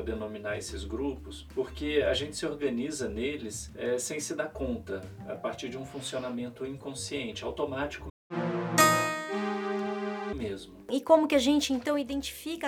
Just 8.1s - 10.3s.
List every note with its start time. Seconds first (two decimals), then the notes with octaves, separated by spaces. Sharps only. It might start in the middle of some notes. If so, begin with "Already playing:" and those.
8.30 A#2 E3 F3
8.78 D#4 D#6
9.28 G#3 G4